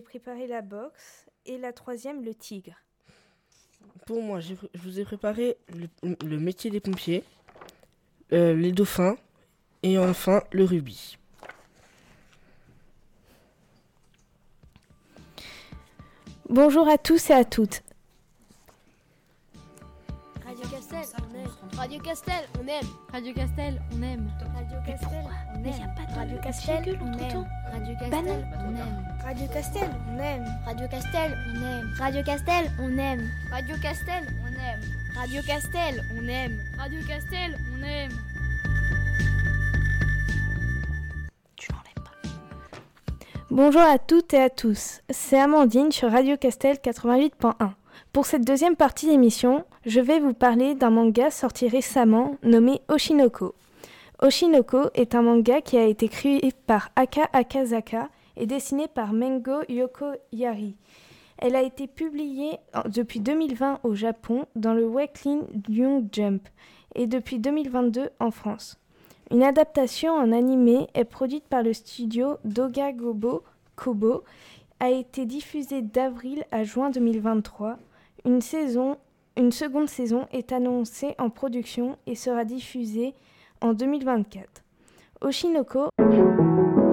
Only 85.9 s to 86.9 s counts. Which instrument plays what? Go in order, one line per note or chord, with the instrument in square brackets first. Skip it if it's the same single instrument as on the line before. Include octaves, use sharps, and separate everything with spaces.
[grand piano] E3 B3 E4 G#4 C#5 [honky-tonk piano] A3
[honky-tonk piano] F#3
E3
F#3
[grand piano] E3 B3 G#4 C#5 [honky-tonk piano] G#3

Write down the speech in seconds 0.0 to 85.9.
préparé la boxe. Et la troisième, le tigre. Pour moi, je vous ai préparé le, le métier des pompiers, euh, les dauphins et enfin le rubis. Bonjour à tous et à toutes. Castel, on aime. Radio Castel, on aime. Radio Castel, on aime. Radio Castel, on aime. Radio Castel, on aime. Radio Castel, on aime. Radio Castel, on aime. Radio Castel, on aime. Radio Castel, on aime. Radio Castel, on aime. Radio Castel, on aime. Radio Castel, on aime. Bonjour à toutes et à tous. C'est Amandine sur Radio Castel 88.1. Pour cette deuxième partie d'émission, je vais vous parler d'un manga sorti récemment nommé Oshinoko. Oshinoko est un manga qui a été créé par Aka Akazaka et dessiné par Mengo Yokoyari. Elle a été publiée depuis 2020 au Japon dans le Weekly Young Jump et depuis 2022 en France. Une adaptation en animé est produite par le studio Doga Gobo Kobo, a été diffusée d'avril à juin 2023. Une, seconde saison est annoncée en production et sera diffusée en 2024. Oshinoko